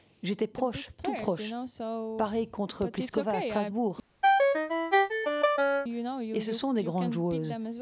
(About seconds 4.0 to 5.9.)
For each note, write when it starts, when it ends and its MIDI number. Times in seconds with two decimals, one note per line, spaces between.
4.23 4.38 79
4.40 4.51 73
4.55 4.64 63
4.70 4.87 64
4.92 5.03 67
5.10 5.24 69
5.26 5.42 62
5.43 5.58 74
5.58 5.81 61